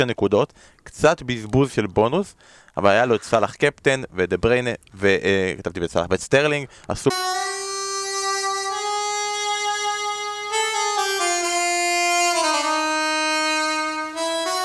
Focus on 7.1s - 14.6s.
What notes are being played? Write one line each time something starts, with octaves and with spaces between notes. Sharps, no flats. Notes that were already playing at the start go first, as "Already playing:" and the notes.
Already playing: F#4
G4
G#4
A4
G#4
G4
F4
F4
E4
D#4
D4
D#4
E4
F#4